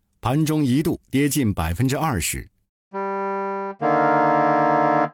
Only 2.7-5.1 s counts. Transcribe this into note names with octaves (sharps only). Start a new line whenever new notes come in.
G3
D3 D#3 A#3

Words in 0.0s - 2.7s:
盘中一度跌近百分之二十，